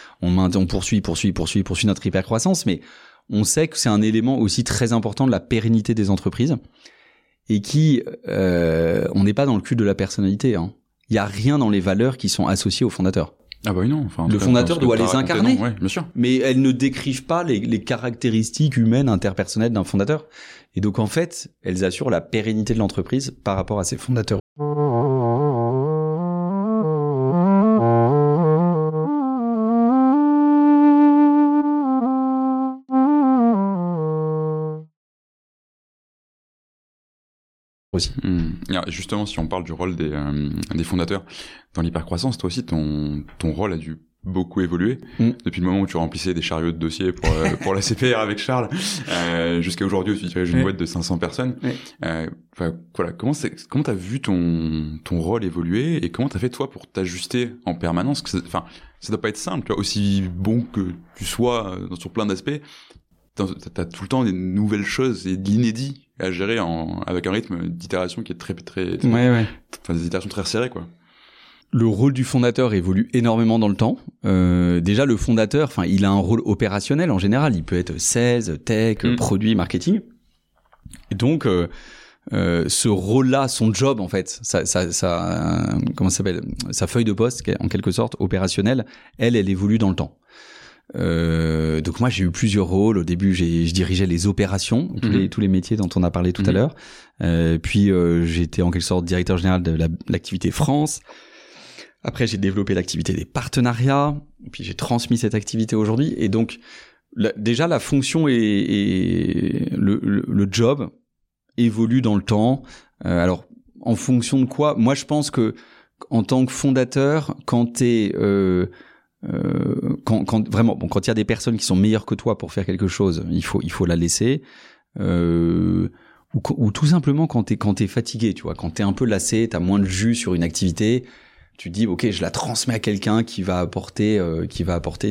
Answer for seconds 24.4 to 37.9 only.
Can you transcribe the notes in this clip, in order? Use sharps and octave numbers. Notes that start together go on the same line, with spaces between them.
D3
D3
A#2
D3
C3
A#2
D3
A#2
C3
D#3
F3
G3
A3
D#3
D3
C3
F3
G3
A3
A#2
D3
F3
D#3
F3
D#3
D#3
D4
C4
A#3
A3
A#3
C4
D4
D4
C4
A#3
C4
C4
D4
C4
A#3
G3
F3
D#3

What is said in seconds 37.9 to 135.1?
aussi. Hmm. Justement, si on parle du rôle des, euh, des fondateurs dans l'hypercroissance, toi aussi, ton, ton rôle a dû beaucoup évolué mm. depuis le moment où tu remplissais des chariots de dossiers pour euh, pour la CPR avec Charles euh, jusqu'à aujourd'hui où tu diriges une boîte de 500 personnes. Euh, voilà, comment c'est comment t'as vu ton ton rôle évoluer et comment t'as fait toi pour t'ajuster en permanence? Enfin, ça doit pas être simple, tu vois, aussi bon que tu sois sur plein d'aspects. T'as as tout le temps des nouvelles choses et de l'inédit à gérer en, avec un rythme d'itération qui est très très, très ouais, ouais. enfin des itérations très serrées quoi le rôle du fondateur évolue énormément dans le temps. Euh, déjà, le fondateur, enfin, il a un rôle opérationnel en général. Il peut être sales, tech, mm. produit, marketing. Et donc, euh, euh, ce rôle-là, son job en fait, ça, ça, ça comment s'appelle, sa feuille de poste, en quelque sorte opérationnelle, elle, elle évolue dans le temps. Euh, donc moi j'ai eu plusieurs rôles. Au début j'ai je dirigeais les opérations, tous, mm-hmm. les, tous les métiers dont on a parlé tout à mm-hmm. l'heure. Euh, puis euh, j'étais en quelque sorte directeur général de l'activité France. Après, j'ai développé l'activité des partenariats, puis j'ai transmis cette activité aujourd'hui. Et donc, déjà, la fonction et, le, job évolue dans le temps. Euh, alors, en fonction de quoi? Moi, je pense que en tant que fondateur, quand t'es euh, euh, quand, quand, vraiment bon, quand il y a des personnes qui sont meilleures que toi pour faire quelque chose, il faut il faut la laisser. Euh, ou, ou, tout simplement quand t'es quand t'es fatigué, tu vois, quand t'es un peu lassé, t'as moins de jus sur une activité, tu dis ok je la transmets à quelqu'un qui va apporter euh, qui va apporter